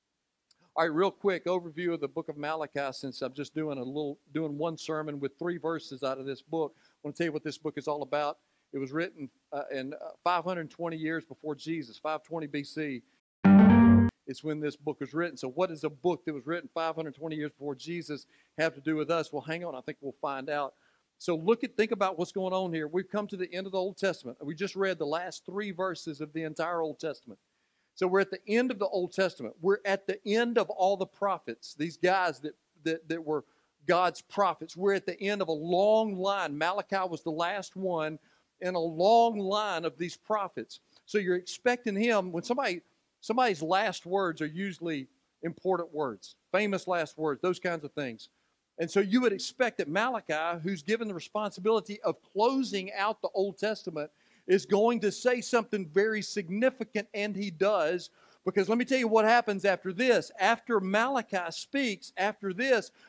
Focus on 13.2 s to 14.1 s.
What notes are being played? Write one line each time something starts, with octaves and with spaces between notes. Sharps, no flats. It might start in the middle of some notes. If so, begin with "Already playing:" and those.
G2 G3
G2 A3
A#3
G2